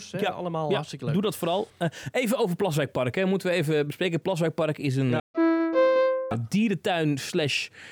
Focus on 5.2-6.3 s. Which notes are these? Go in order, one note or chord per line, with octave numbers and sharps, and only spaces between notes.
E4
C5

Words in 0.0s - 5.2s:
Ja, allemaal Ja, hartstikke leuk. doe dat vooral. Eh, even over Plaswijkpark. Hè. Moeten we even bespreken. Plaswijkpark is een Ja.